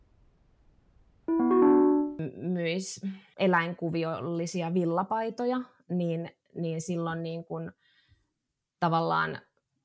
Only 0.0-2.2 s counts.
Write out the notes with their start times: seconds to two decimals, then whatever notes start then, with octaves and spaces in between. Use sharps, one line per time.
1.28 E4
1.40 B3
1.51 F#4
1.62 D4